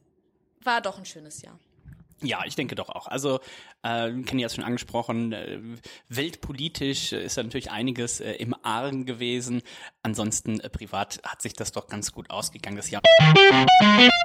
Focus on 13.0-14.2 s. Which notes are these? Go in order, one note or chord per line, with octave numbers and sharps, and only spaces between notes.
E5
D#3
G4
C3
F#5
G#3
B3
F5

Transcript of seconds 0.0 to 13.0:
war doch ein schönes Jahr. Ja, ich denke doch auch. Also, äh, Kenny hat es schon angesprochen, äh, weltpolitisch äh, ist da natürlich einiges äh, im Argen gewesen. Ansonsten äh, privat hat sich das doch ganz gut ausgegangen das Jahr.